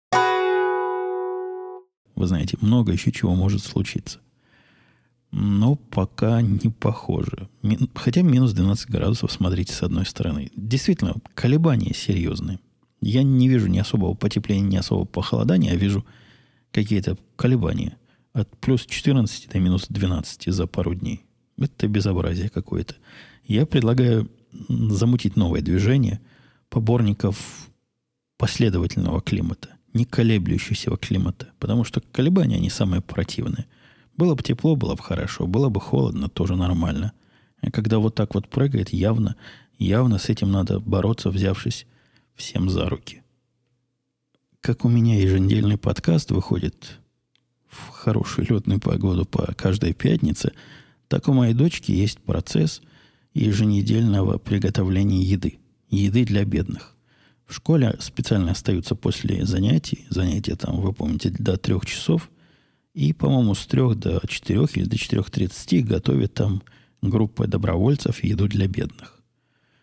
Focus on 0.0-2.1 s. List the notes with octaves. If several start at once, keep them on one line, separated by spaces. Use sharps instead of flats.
F#4 G#4 B4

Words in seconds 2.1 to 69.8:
вы знаете, много еще чего может случиться. Но пока не похоже. Хотя минус 12 градусов, смотрите, с одной стороны. Действительно, колебания серьезные. Я не вижу ни особого потепления, ни особого похолодания, а вижу какие-то колебания. От плюс 14 до минус 12 за пару дней. Это безобразие какое-то. Я предлагаю замутить новое движение поборников последовательного климата, не колеблющегося климата. Потому что колебания, они самые противные– было бы тепло, было бы хорошо. Было бы холодно, тоже нормально. И когда вот так вот прыгает, явно, явно с этим надо бороться, взявшись всем за руки. Как у меня еженедельный подкаст выходит в хорошую летную погоду по каждой пятнице, так у моей дочки есть процесс еженедельного приготовления еды. Еды для бедных. В школе специально остаются после занятий, занятия там, вы помните, до трех часов– и, по-моему, с 3 до 4 или до 4.30 готовят там группа добровольцев еду для бедных.